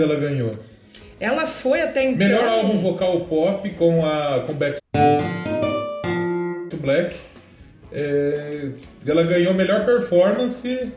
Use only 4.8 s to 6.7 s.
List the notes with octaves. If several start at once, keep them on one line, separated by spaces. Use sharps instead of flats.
D3
F3
D#4
D5
F3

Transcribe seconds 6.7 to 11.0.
to Black. É, ela ganhou melhor performance